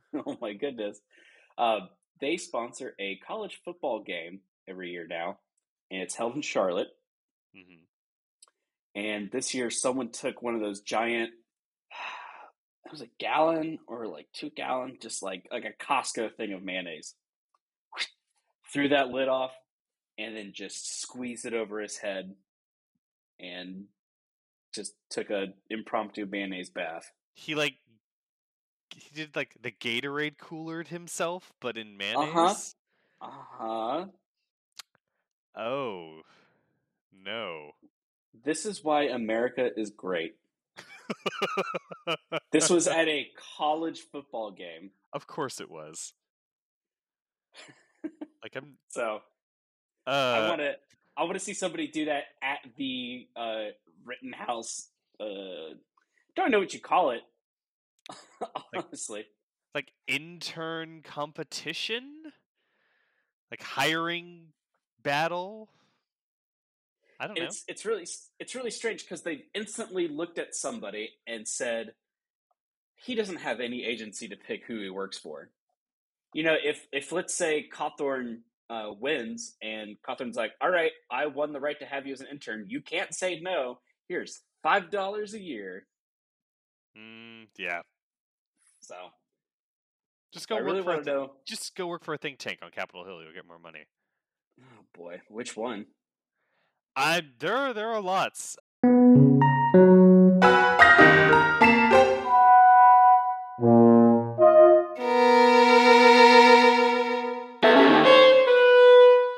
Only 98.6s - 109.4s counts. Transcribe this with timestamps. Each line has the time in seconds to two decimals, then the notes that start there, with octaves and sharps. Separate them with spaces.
98.84 B3
99.15 C#3
99.42 A#5
99.74 F#3
100.42 F#4 B4 G#5 E6
100.79 F5 D#6 G6 A#6
100.98 F#1 D#3 D#4 G4
101.28 A#4 A#5
101.61 A#3 A5 B6 C7 E7
101.91 G4 C5 G5
102.25 F#5 B5
103.60 A#2
104.39 F4 D#5
105.02 B3 A#4
107.64 A3 B3 E5
107.76 A3 C#4 G4
107.88 D#2 D#3
108.05 C5 C#5
108.47 B4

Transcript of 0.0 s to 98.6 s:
oh my goodness. Um, they sponsor a college football game every year now, and it's held in Charlotte. hmm And this year, someone took one of those giant. It was a gallon or like two gallon, just like like a Costco thing of mayonnaise. Threw that lid off, and then just squeezed it over his head, and just took a impromptu mayonnaise bath. He like he did like the Gatorade coolered himself, but in mayonnaise. Uh-huh. Uh huh. Oh no. This is why America is great. This was at a college football game, of course it was. like I'm. so I Uh, want to. I want to see somebody do that at the uh, Rittenhouse. Uh, don't know what you call it. Honestly, like intern competition, like hiring battle. I don't know. it's it's really it's really strange because they instantly looked at somebody and said he doesn't have any agency to pick who he works for. You know, if if let's say Cawthorn uh, wins and Cawthorn's like, "All right, I won the right to have you as an intern. You can't say no. Here's five dollars a year." Mm, yeah, So just go I work really for a th- just go work for a think tank on Capitol Hill. You'll get more money. Oh boy, which one? I there are there are lots.